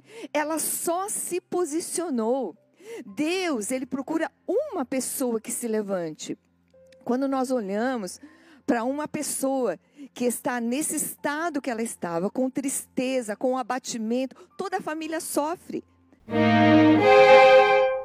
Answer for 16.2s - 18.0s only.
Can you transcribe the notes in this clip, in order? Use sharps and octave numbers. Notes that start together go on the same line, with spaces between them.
A2 A#3 D#4
G#4 C5 G5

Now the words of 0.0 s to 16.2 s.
Ela só se posicionou. Deus, ele procura uma pessoa que se levante. Quando nós olhamos para uma pessoa que está nesse estado que ela estava, com tristeza, com abatimento, toda a família sofre.